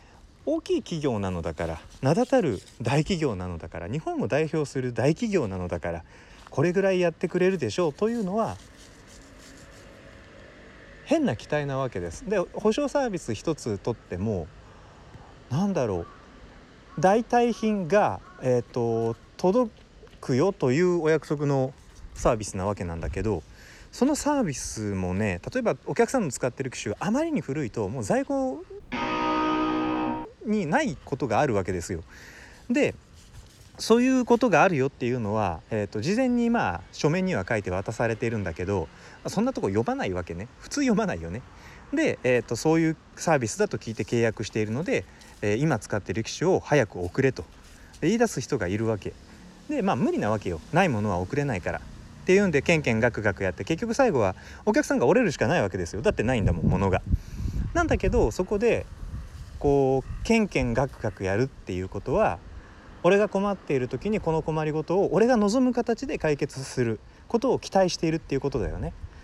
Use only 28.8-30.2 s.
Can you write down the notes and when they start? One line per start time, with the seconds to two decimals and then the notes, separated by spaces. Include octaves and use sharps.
28.93 B2 D#4